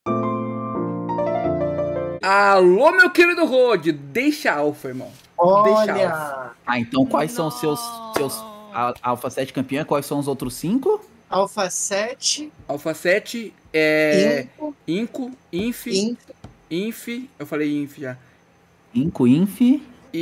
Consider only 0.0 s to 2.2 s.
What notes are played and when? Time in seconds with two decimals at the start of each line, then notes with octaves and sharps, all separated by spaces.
0.06 A#2 A3 C4 D6
0.23 C6
0.74 A#2 F3 A#3 D4
1.09 A#5
1.18 D5
1.26 E5
1.35 F5
1.43 F2 D3 F3 E5
1.61 D5
1.78 D5
1.96 C5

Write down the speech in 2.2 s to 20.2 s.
Alô, meu querido Rod, deixa Alfa, irmão. Deixa Alfa. Olha, Ah, então quais são os seus, seus a- Alpha 7 campeã? Quais são os outros cinco? Alpha 7, Alfa 7 é Inco, Inco, Inf, Inf, Inf, eu falei Inf já. Inco, Inf. E